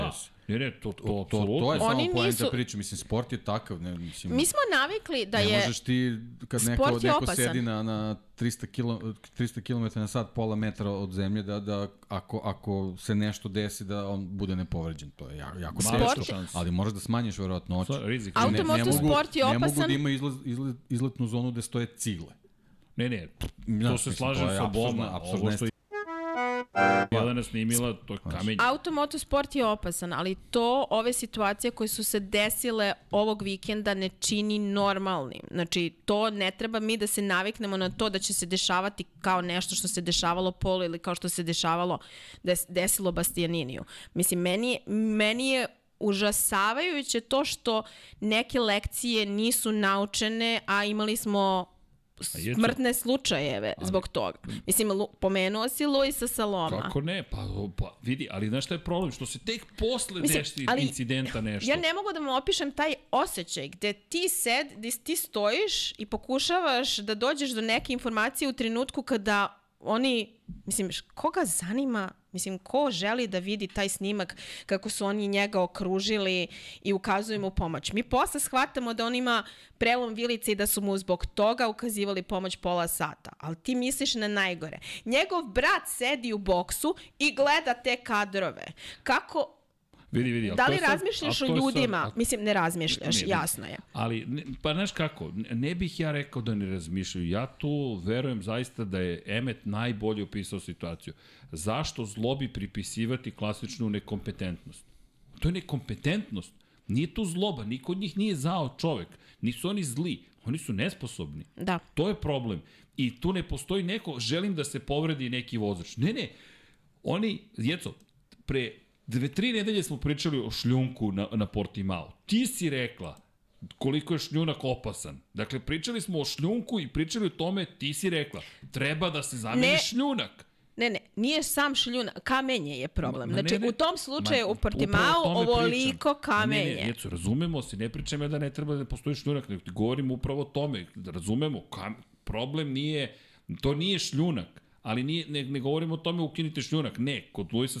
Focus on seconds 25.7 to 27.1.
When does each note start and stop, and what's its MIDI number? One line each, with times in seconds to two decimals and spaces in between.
25.93 26.02 68
26.06 26.35 64
26.35 26.61 59
26.35 26.61 71
26.35 26.61 78
26.76 27.03 43
26.76 27.03 46
26.76 27.03 55
26.76 27.03 77
26.76 27.03 79
26.76 27.03 88